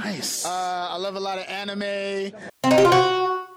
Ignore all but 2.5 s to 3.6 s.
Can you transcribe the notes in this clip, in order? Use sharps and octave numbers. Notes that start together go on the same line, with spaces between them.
C4
D#4
G4
F4
F#4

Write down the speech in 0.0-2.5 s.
Nice. Uh, I love a lot of anime.